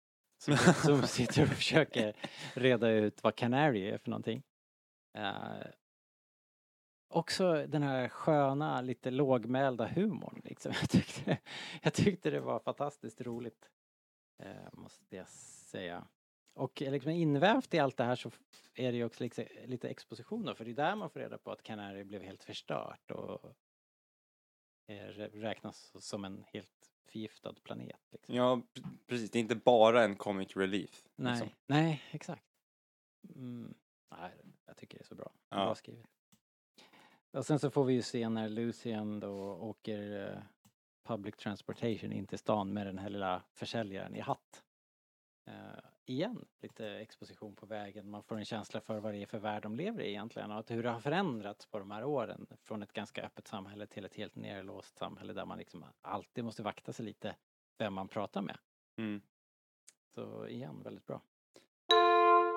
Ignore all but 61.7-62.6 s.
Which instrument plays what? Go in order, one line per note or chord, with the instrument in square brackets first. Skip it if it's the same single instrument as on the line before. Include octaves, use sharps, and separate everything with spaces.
[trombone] F4 [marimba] A4